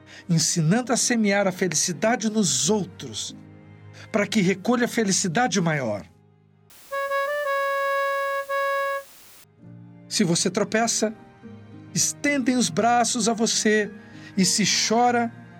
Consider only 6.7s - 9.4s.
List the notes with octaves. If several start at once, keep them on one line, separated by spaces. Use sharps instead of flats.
C#5
C#5
D5
C#5
C#5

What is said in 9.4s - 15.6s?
Se você tropeça, estendem os braços a você e se chora,